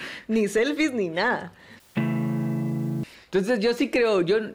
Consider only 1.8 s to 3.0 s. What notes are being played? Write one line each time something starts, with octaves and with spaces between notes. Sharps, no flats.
C#3 E3 A3